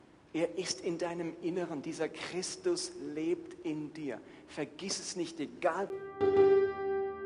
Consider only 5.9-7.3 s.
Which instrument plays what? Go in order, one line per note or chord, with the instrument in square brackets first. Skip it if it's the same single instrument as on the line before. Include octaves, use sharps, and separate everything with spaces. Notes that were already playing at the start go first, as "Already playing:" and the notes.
Already playing: [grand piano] G4
G4
G4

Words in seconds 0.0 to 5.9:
Er ist in deinem Inneren. Dieser Christus lebt in dir. Vergiss es nicht, egal